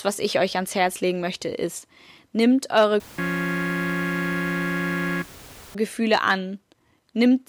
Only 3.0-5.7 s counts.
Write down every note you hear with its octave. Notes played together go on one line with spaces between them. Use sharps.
F3 C#4